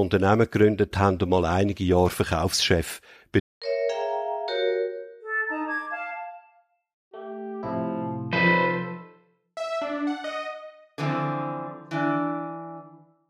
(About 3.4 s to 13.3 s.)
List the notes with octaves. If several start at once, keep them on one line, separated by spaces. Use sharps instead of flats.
A#4 C#5 E5
G#4 E5 F5 G5 A#5
F#4 G4 A#4 C#5
A4
D#4 A5 A#5
D6 G#6
F5 A5
A3 G4
A2 C3 F3 E4
C3 F3 D#4 F4 A4 B4 C5
E5
D4
F#5
D#5
D3 E3 F3 C4
E3 D4